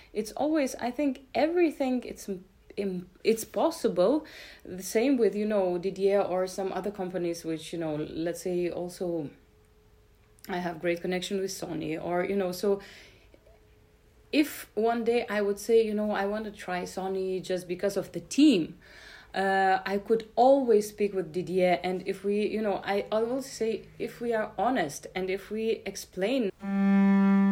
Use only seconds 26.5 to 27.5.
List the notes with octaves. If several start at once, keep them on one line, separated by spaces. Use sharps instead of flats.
G3